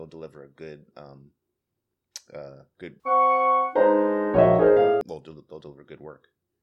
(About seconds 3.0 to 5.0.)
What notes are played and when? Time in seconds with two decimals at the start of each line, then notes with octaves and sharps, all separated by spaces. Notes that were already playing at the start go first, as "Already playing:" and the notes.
3.06 C4 F#5 C#6
3.75 G#3 D4 D#4 B4 C5 A#5
4.34 A#1 A#3 F#4 C#5 D#5 E5
4.59 D#4 G#4 A#4 C5
4.76 A2 F5